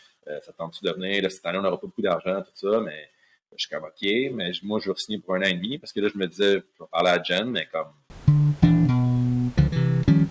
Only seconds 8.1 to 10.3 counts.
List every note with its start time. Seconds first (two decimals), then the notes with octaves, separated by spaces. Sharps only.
8.27 D3
8.62 D#1 E3 D4
8.88 B2
9.57 C#2 D3 F3
9.72 C3 E3
10.08 D#3 F3 G3 C#4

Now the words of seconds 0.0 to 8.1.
euh ça tente-tu de venir? Là, cette année, on n'aura pas beaucoup d'argent, tout ça, mais je suis comme, OK, mais moi, je vais signer pour un an et demi, parce que là, je me disais, je vais parler à Jen, mais comme,